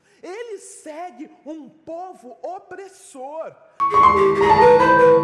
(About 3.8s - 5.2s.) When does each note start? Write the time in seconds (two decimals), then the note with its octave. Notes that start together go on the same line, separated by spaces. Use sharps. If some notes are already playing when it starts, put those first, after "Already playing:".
Already playing: C#6
3.91 G#4 C#6
4.03 C6
4.16 G4
4.35 G4
4.41 G#4 A#5
4.50 A5
4.57 B4 A#5
4.79 C5 B5
4.99 B4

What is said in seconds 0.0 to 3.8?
Ele segue um povo opressor.